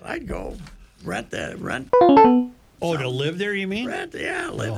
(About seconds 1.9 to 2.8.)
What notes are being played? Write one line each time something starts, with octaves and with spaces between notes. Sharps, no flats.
B4
F4
C#4
A4
B3